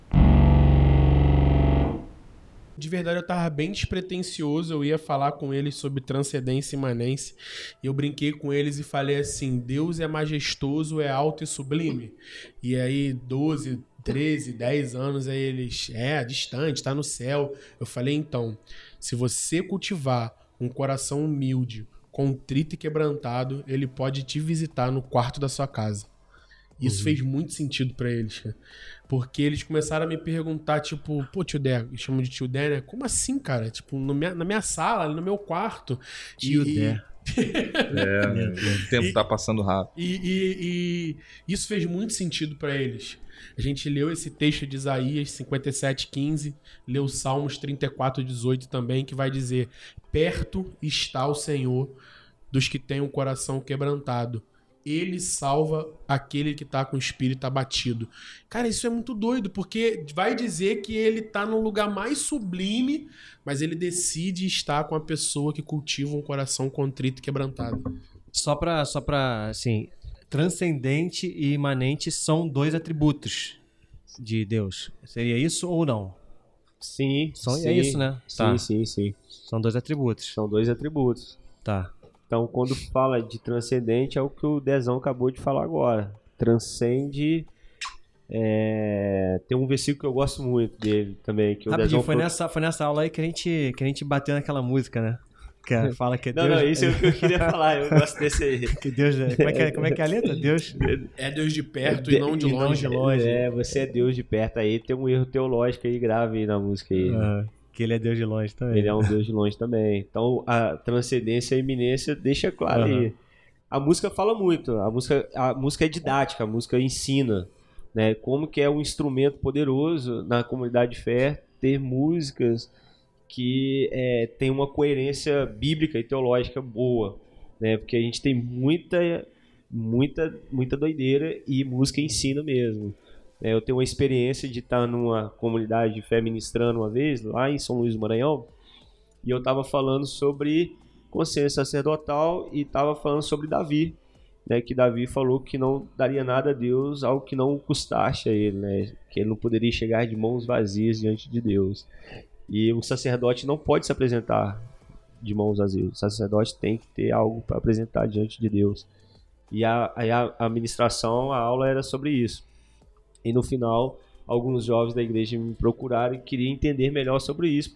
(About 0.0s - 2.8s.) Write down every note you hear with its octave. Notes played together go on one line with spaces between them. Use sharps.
F#1 C#2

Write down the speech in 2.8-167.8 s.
De verdade, eu tava bem despretensioso. Eu ia falar com eles sobre transcendência imanência. E eu brinquei com eles e falei assim: Deus é majestoso, é alto e sublime. E aí, 12, 13, 10 anos, aí eles, é, distante, tá no céu. Eu falei, então, se você cultivar um coração humilde, contrito e quebrantado, ele pode te visitar no quarto da sua casa. Isso fez muito sentido pra eles, cara. Porque eles começaram a me perguntar, tipo, pô, tio Dé, me chamam de tio Dé, né? Como assim, cara? Tipo, no minha- na minha sala, ali no meu quarto. Tio E- Dé. É, o tempo E- tá passando rápido. E, e- e isso fez muito sentido para eles. A gente leu esse texto de Isaías 57:15, leu Salmos 34:18 também, que vai dizer: "Perto está o Senhor dos que têm o coração quebrantado. Ele salva aquele que tá com o espírito abatido." Cara, isso é muito doido, porque vai dizer que ele tá no lugar mais sublime, mas ele decide estar com a pessoa que cultiva um coração contrito e quebrantado. Só pra, só pra, assim, transcendente e imanente são dois atributos de Deus. Seria isso ou não? Sim, São, sim. é isso, né? Sim, Tá. sim, sim. São dois atributos. São dois atributos. Tá. Então, quando fala de transcendente, é o que o Dezão acabou de falar agora. Transcende. é, Tem um versículo que eu gosto muito dele também. Que o Rapidinho, Dezão foi pro- nessa, foi nessa aula aí que a gente, que a gente bateu naquela música, né? Que é- fala que é Não, Deus. não, isso é o que eu queria falar. Eu gosto desse aí. que Deus é- como, é que é, como é que é a letra? Deus. É Deus de perto e não de e não longe. de longe. É, você é Deus de perto aí. Tem um erro teológico aí grave aí na música aí. Ah, que ele é Deus de longe também. Ele é um Deus de longe também. Então a transcendência e a iminência deixa claro Aham. aí. A música fala muito, a música, a música é didática, a música ensina, né? Como que é um instrumento poderoso na comunidade de fé ter músicas que é, tem uma coerência bíblica e teológica boa, né? Porque a gente tem muita, muita, muita doideira e música ensina mesmo. Né? eu tenho uma experiência de estar numa comunidade de fé ministrando uma vez, lá em São Luís do Maranhão, e eu estava falando sobre consciência sacerdotal e estava falando sobre Davi, né, que Davi falou que não daria nada a Deus ao que não custasse a ele, né, que ele não poderia chegar de mãos vazias diante de Deus. E o sacerdote não pode se apresentar de mãos vazias. O sacerdote tem que ter algo para apresentar diante de Deus. E a, a, a ministração, a aula era sobre isso. E no final, alguns jovens da igreja me procuraram e queriam entender melhor sobre isso,